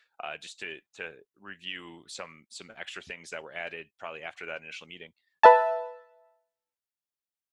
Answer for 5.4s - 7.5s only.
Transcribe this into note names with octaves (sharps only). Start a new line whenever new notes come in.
B4 E5 A5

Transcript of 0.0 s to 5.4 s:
Uh, just to to review some some extra things that were added probably after that initial meeting.